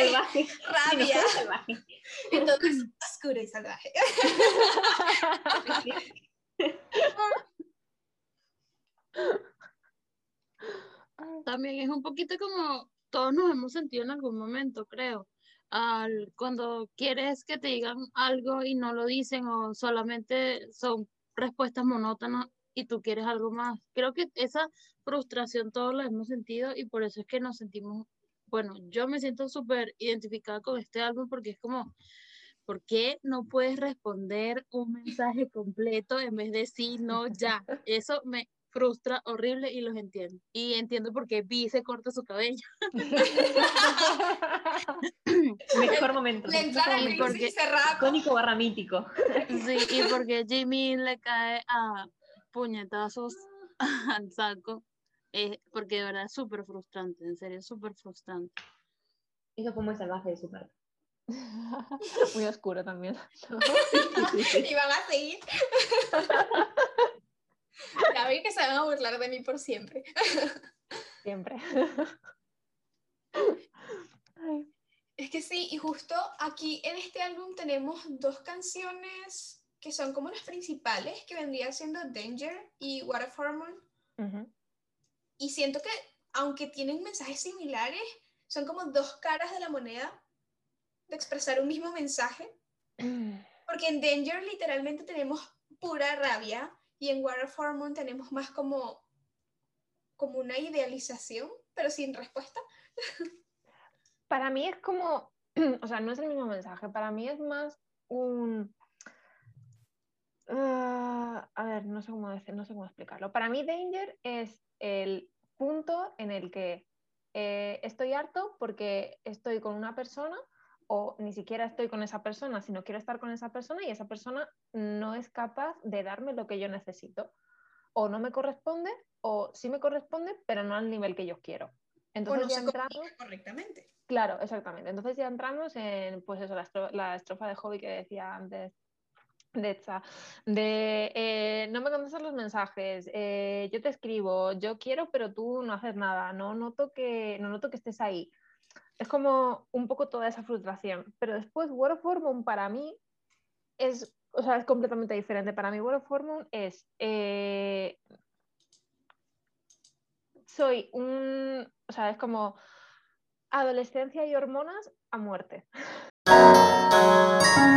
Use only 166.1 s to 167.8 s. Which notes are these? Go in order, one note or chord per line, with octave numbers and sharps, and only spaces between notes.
F#2 B2 F#3 A#5 G#6
A4
F#3 G#3
C#5 A#5 B5 A#6
C#4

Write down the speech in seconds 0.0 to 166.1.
es rabia, Salvaje. y todo es oscuro y salvaje. También es un poquito como todos nos hemos sentido en algún momento, creo. Al, cuando quieres que te digan algo y no lo dicen o solamente son respuestas monótonas y tú quieres algo más. Creo que esa frustración todos la hemos sentido y por eso es que nos sentimos, bueno, yo me siento súper identificada con este álbum porque es como, ¿por qué no puedes responder un mensaje completo en vez de sí, no, ya? Eso me frustra horrible y los entiendo. Y entiendo por qué Vi se corta su cabello. Mejor momento. Le entra la Y porque- y rapa. Icónico barra mítico. Sí, y porque Jimmy le cae a puñetazos al saco. eh, porque de verdad es súper frustrante, en serio, súper frustrante. Eso fue muy salvaje de su parte. Muy oscuro también. Y van a seguir. Ya vi que se van a burlar de mí por siempre. Siempre. Ay. Es que sí, y justo aquí en este álbum tenemos dos canciones que son como las principales, que vendrían siendo Danger y What a Hormone. Ujú. Y siento que, aunque tienen mensajes similares, son como dos caras de la moneda de expresar un mismo mensaje. Porque en Danger literalmente tenemos pura rabia y en a Hormone tenemos más como, como una idealización, pero sin respuesta. Para mí es como, o sea, no es el mismo mensaje, para mí es más un... Ah, a ver, no sé cómo decir, no sé cómo explicarlo. Para mí Danger es el punto en el que eh, estoy harto porque estoy con una persona o ni siquiera estoy con esa persona, sino quiero estar con esa persona y esa persona no es capaz de darme lo que yo necesito. O no me corresponde o sí me corresponde, pero no al nivel que yo quiero. O Entonces no ya se entramos... correctamente. Claro, exactamente. Entonces ya entramos en, pues eso, la, estro- la estrofa de hobby que decía antes de de eh, no me contestas los mensajes, eh, yo te escribo, yo quiero, pero tú no haces nada, no noto que, no noto que estés ahí. Es como un poco toda esa frustración. Pero después, World of Hormone para mí es, o sea, es completamente diferente. Para mí, World of Hormone es eh, soy un, o sea, es como adolescencia y hormonas a muerte.